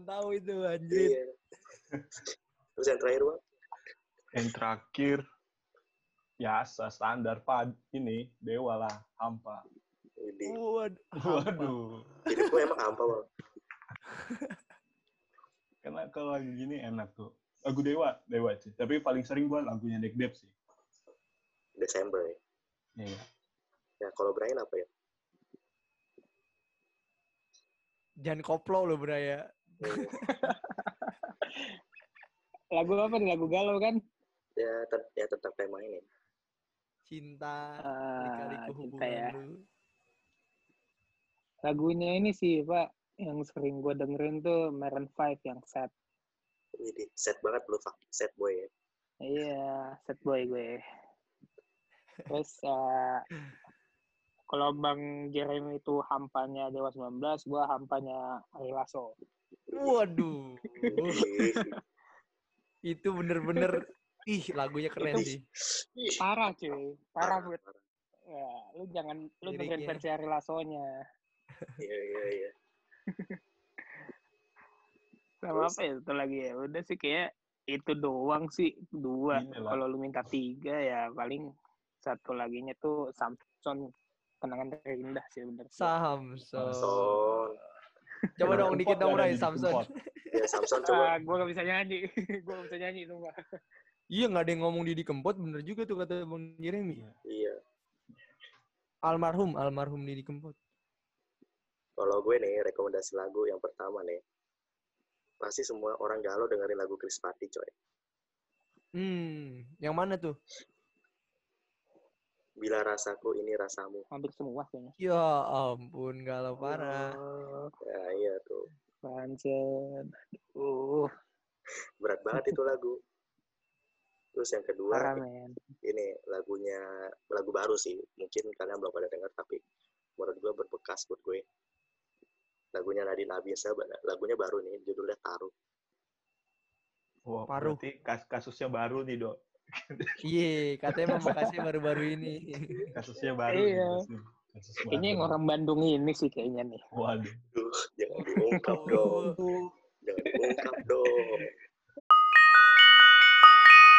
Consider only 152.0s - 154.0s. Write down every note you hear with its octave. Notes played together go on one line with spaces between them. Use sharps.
D#6
A#6 D#7
F#6
C#7 F#7
F#6
C#7 F#7
D#6
A#6 D#7